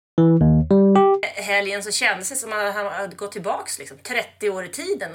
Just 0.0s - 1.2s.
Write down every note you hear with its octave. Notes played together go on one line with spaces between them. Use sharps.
E3
D#2
G3
G4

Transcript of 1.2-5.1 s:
helgen så kändes det som att han hade gått tillbaks liksom 30 år i tiden